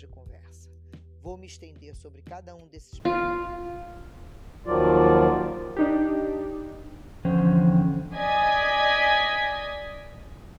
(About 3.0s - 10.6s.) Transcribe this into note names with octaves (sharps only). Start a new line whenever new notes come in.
F4
D#2 D#3 F3 F#3 F4 D5
D4 D#4 G4
E2 D3 F3 C#4 C5 G5
D5 D#5 G#5 D#6 G#6 B6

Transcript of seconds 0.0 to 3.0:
de conversa. Vou me estender sobre cada um desses